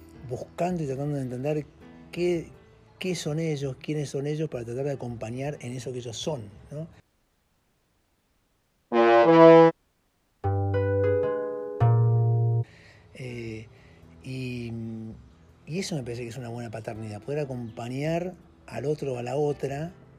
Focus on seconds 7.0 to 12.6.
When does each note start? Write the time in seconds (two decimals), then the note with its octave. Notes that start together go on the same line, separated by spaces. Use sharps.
8.92 A#2
9.25 E3
10.44 G2
10.74 B4
11.03 G#4
11.23 G#3
11.80 A#2